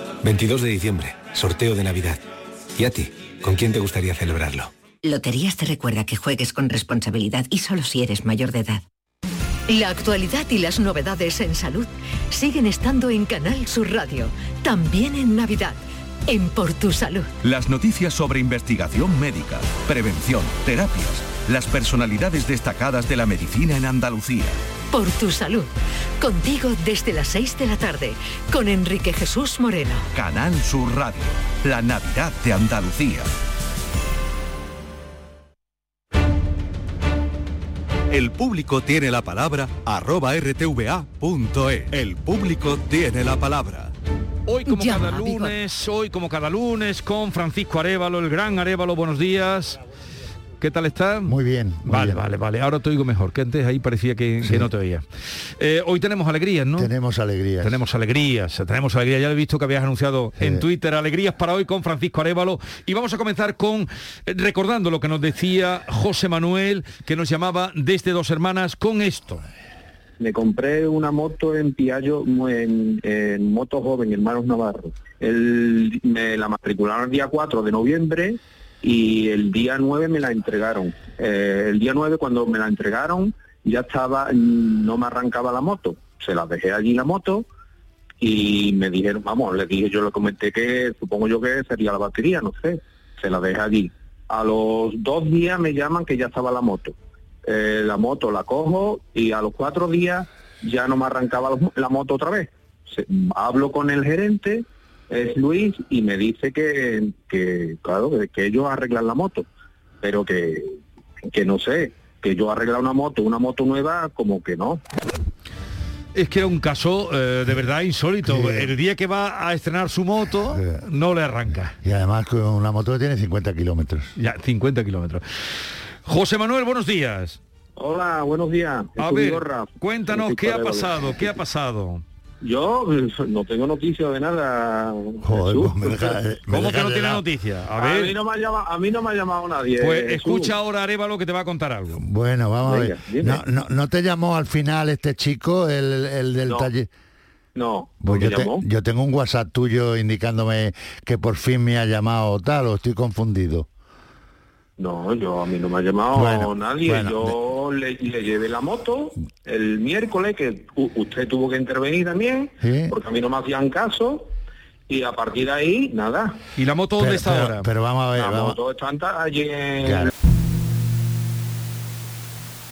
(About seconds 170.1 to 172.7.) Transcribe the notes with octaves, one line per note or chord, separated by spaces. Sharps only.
A#2 E3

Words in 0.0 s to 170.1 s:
22 de diciembre, sorteo de Navidad. ¿Y a ti? ¿Con quién te gustaría celebrarlo? Loterías te recuerda que juegues con responsabilidad y solo si eres mayor de edad. La actualidad y las novedades en salud siguen estando en Canal Sur Radio, también en Navidad, en Por Tu Salud. Las noticias sobre investigación médica, prevención, terapias, las personalidades destacadas de la medicina en Andalucía. Por Tu Salud, contigo desde las 6 de la tarde, con Enrique Jesús Moreno. Canal Sur Radio, la Navidad de Andalucía. El público tiene la palabra arroba rtva.e. El público tiene la palabra. Hoy como cada lunes, hoy como cada lunes con Francisco Arevalo, el gran Arevalo, buenos días. ¿Qué tal está? Muy bien. muy vale, bien. vale, vale. Ahora te oigo mejor, que antes ahí parecía que, que no te oía. Eh, hoy tenemos alegrías, ¿no? Tenemos alegrías. Tenemos alegrías, tenemos alegrías. Ya lo he visto que habías anunciado en Twitter alegrías para hoy con Francisco Arevalo. Y vamos a comenzar con eh, recordando lo que nos decía José Manuel, que nos llamaba desde dos hermanas con esto. Me compré una moto en Piallo, en, Moto Joven, Hermanos Navarro. Me la matricularon el día 4 de noviembre y el día 9 me la entregaron. Eh, el día 9 cuando me la entregaron ya estaba, no me arrancaba la moto. Se la dejé allí la moto y me dijeron, vamos, le dije, yo le comenté que supongo yo que sería la batería, no sé. Se la dejé allí. A los dos días me llaman que ya estaba la moto. Eh, la moto la cojo y a los cuatro días ya no me arrancaba la- moto otra vez. Se- hablo con el gerente, es Luis, y me dice que, que claro, que, que ellos arreglan la moto, pero que, que no sé, que yo arreglar una moto, una moto nueva, como que no. Es que era un caso eh, de verdad insólito. El día que va a estrenar su moto, no le arranca. Y además con una moto que tiene 50 kilómetros. Ya, 50 kilómetros. José Manuel, buenos días. Hola, buenos días. A ver, cuéntanos qué ha pasado, qué ha pasado. Yo no tengo noticia de nada. Joder, Jesús. pues me deja- me ¿Cómo que no tiene lado. noticia? A A ver, mí, no me ha llamado, a mí no me ha llamado nadie. pues Jesús. escucha ahora Arevalo que te va a contar algo. Bueno, vamos Venga, a ver. No, no, ¿no te llamó al final este chico, el, el del No. taller? No, Pues ¿me yo, te- yo tengo un WhatsApp tuyo indicándome que por fin me ha llamado o tal, o estoy confundido. No, yo a mí no me ha llamado Bueno, nadie. bueno, yo le, le llevé la moto el miércoles, que usted tuvo que intervenir también, Sí. porque a mí no me hacían caso. Y a partir de ahí, nada. ¿Y la moto dónde Pero- está pero- ahora? pero vamos a ver, La vamos- moto está en- allí en Claro.